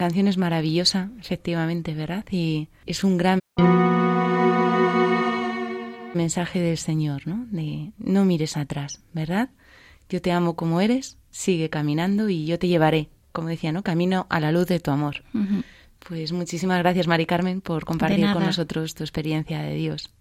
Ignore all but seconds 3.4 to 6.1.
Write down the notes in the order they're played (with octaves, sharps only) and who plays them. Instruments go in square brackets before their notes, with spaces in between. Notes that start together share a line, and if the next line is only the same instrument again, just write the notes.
[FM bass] F3 [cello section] A#3 F#4 [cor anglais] B3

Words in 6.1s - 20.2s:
mensaje del Señor, ¿no? De no mires atrás, ¿verdad? Yo te amo como eres, sigue caminando y yo te llevaré, como decía, ¿no? Camino a la luz de tu amor. Pues muchísimas gracias, Mari Carmen, por compartir con nosotros tu experiencia de Dios.